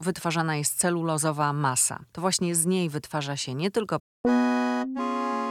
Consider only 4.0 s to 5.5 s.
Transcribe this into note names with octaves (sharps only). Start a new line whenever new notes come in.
B3 F#4 B4 D#5 G#5
C4
B3 C#4 F4 G#4
A#3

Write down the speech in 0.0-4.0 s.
wytwarzana jest celulozowa masa. To właśnie z niej wytwarza się nie tylko